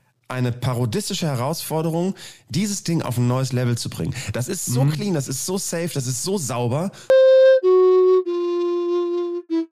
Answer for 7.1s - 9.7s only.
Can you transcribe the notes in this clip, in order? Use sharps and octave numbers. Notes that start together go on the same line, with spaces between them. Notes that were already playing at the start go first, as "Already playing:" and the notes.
Already playing: C5
F#4
F4
E4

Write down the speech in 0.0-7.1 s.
eine parodistische Herausforderung, dieses Ding auf ein neues Level zu bringen. Das ist so mhm. clean, das ist so safe, das ist so sauber.